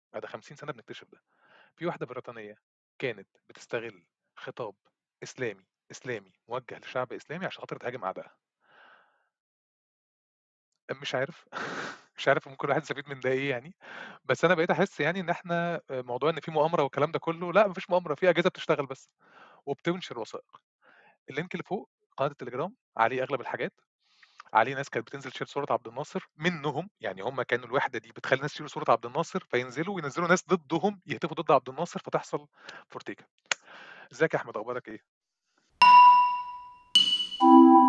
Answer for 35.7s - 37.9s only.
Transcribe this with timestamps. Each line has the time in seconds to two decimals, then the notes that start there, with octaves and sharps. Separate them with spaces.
35.82 B5
36.95 F#7
37.42 C4 E4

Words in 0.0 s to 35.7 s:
بعد 50 سنة بنكتشف ده. في واحدة بريطانية كانت بتستغل خطاب إسلامي، إسلامي موجه لشعب إسلامي عشان خاطر تهاجم أعدائها. مش عارف، مش عارف ممكن الواحد يستفيد من ده إيه يعني، بس أنا بقيت أحس يعني إن إحنا آآ موضوع إن في مؤامرة والكلام ده كله، لأ ما فيش مؤامرة، في أجهزة بتشتغل بس، وبتنشر وثائق. اللينك اللي فوق قناة التليجرام عليه أغلب الحاجات، عليه ناس كانت بتنزل تشيل صورة عبد الناصر منهم، يعني هم كانوا الوحدة دي بتخلّي الناس يشيلوا صورة عبد الناصر، فينزلوا وينزلوا ناس ضدهم يهتفوا ضد عبد الناصر، فتحصل فورتيكا. إزيك يا أحمد أخبارك إيه؟